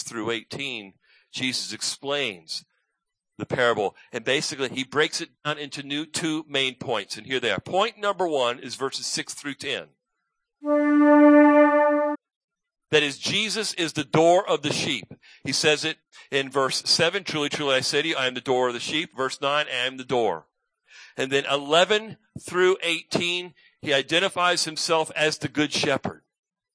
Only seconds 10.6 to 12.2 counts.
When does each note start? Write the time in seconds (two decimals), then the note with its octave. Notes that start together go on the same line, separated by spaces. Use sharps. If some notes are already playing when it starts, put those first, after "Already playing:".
10.61 D4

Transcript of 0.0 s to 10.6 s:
through 18, Jesus explains the parable and basically he breaks it down into new two main points and here they are. Point number one is verses 6 through 10.